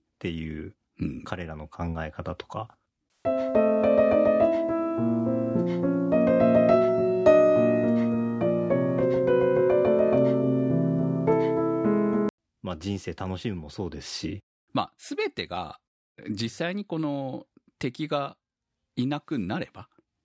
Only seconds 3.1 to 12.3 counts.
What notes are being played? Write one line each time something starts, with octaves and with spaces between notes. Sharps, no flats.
C4 E5
A3 D#5
C4 D5
D#5
D#4 D5
D#5
E4 E5
E4
A#2
C4
F3
C#4
A#3 D#5
C5
A#2 E5
D#5
F#3 E5
F#3
D4 D#5
A#2
A#3
A#3
F3 D5
C3 C#5
F#3 C5
C5
F#3 B4
C5
F#3 C5
D5
A3 D5
D#5
C3 D5
C3
E3
C3
E4 A4
E4
G#3
G#3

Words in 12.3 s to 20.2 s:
まあ人生楽しむもそうですし、まあ、すべてが、実際にこの敵がいなくなれば、